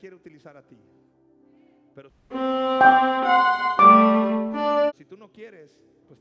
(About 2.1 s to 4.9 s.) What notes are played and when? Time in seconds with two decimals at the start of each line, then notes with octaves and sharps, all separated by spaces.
2.32 C4
2.81 G5
3.25 F#5 C6
3.79 G3 A3 D6
4.53 D4 D5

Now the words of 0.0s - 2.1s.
quiere utilizar a ti. Pero